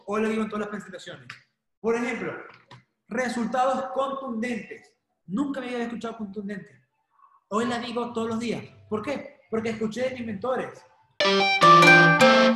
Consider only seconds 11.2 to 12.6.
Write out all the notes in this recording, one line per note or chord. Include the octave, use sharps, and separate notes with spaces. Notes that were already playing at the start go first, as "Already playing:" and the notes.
G4 D5
G5
E3 F4 D5
D4 G5
A#3 C4 A4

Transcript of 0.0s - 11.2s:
Hoy lo digo en todas las presentaciones. Por ejemplo, resultados contundentes. Nunca me había escuchado contundente. Hoy la digo todos los días. ¿Por qué? Porque escuché de mis mentores.